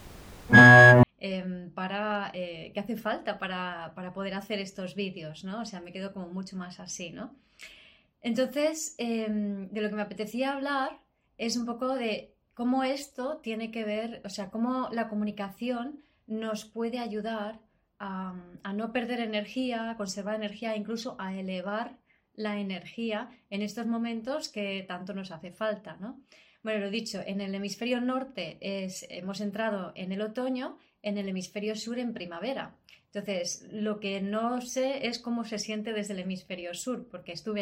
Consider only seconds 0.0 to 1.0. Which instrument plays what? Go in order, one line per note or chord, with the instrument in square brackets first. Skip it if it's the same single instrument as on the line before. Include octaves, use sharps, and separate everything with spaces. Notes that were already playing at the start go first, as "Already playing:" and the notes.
[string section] B2 [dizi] G#6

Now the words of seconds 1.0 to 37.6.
em, para, eh, que hace falta para, para, poder hacer estos vídeos, ¿no? O sea, me quedo como mucho más así, ¿no? Entonces, de lo que me apetecía hablar es un poco de cómo esto tiene que ver, o sea, cómo la comunicación nos puede ayudar a, no perder energía, a conservar energía, incluso a elevar la energía en estos momentos que tanto nos hace falta, ¿no? Bueno, lo dicho, en el hemisferio norte hemos entrado en el otoño, en el hemisferio sur en primavera. Entonces, lo que no sé es cómo se siente desde el hemisferio sur, porque estuve